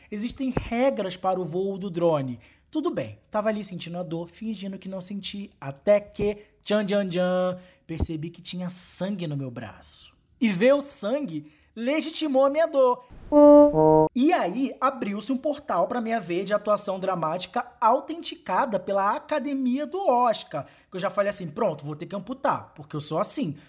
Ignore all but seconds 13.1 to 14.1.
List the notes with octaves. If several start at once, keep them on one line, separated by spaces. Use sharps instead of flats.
D4
D#3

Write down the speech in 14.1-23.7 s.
E aí abriu-se um portal para minha veia de atuação dramática autenticada pela Academia do Oscar. Que eu já falei assim: pronto, vou ter que amputar, porque eu sou assim.